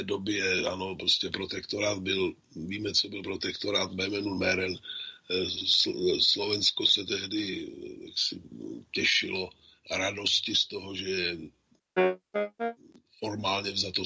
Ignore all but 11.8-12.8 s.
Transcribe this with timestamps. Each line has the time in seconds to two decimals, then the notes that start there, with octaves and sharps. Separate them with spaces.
11.97 F#3
12.35 G#3
12.60 A#3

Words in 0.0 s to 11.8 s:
době, ano, prostě protektorát byl, víme, co byl protektorát Bemenu Meren, Slovensko se tehdy si těšilo radosti z toho, že je